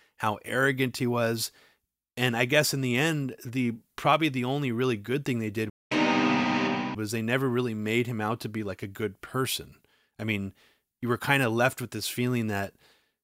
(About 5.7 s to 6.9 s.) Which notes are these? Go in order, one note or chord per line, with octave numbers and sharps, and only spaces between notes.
D#2 C3 G3 B3 D#4 G#5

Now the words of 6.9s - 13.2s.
was they never really made him out to be like a good person. I mean, you were kind of left with this feeling that